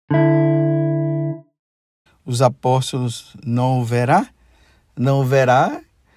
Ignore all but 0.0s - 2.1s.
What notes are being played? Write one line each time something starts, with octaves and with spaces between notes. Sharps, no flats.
D3 E4